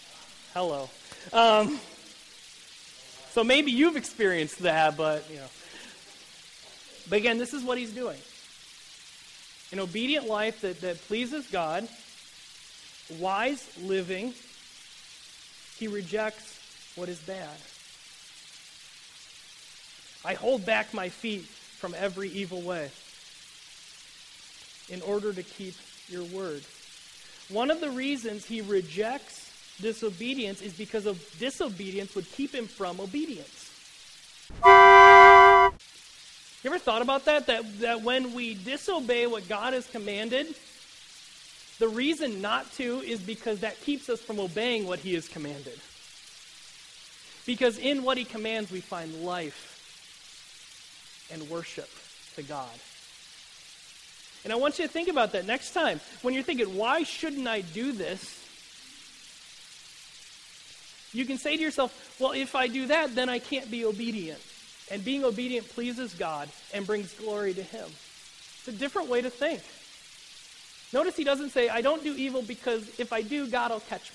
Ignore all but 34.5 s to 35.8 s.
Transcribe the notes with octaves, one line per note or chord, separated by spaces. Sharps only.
G4 F5 B5 D6